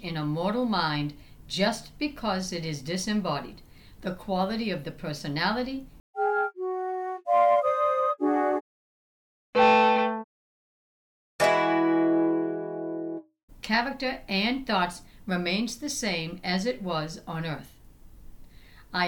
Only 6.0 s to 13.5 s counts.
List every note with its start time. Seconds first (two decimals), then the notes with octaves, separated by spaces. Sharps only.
6.16 G#4 G5 F6
6.56 F#4
7.27 D5 F5 C6
7.62 C5 D5 D#6
8.20 D4 F#4 G#4
9.55 A3 B4 G5
11.40 E3 G#3 E4 F#4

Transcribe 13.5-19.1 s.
character, and thoughts remains the same as it was on earth. I